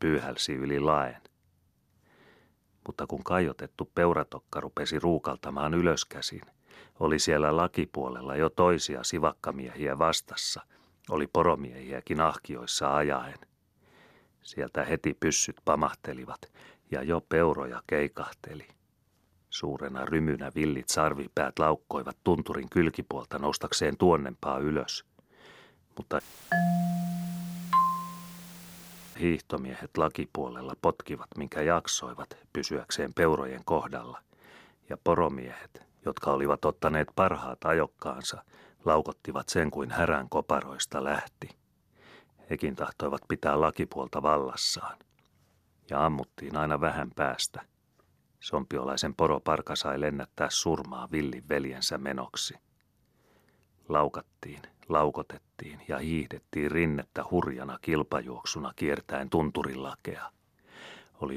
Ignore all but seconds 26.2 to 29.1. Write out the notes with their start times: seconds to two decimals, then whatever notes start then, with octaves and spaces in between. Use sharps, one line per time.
26.52 F3
27.73 C6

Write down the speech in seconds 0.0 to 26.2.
pyyhälsi yli laen. Mutta kun kajotettu peuratokka rupesi ruukaltamaan ylöskäsin, oli siellä lakipuolella jo toisia sivakkamiehiä vastassa, oli poromiehiäkin ahkioissa ajaen– Sieltä heti pyssyt pamahtelivat ja jo peuroja keikahteli. Suurena rymynä villit sarvipäät laukkoivat tunturin kylkipuolta noustakseen tuonnempaa ylös. Mutta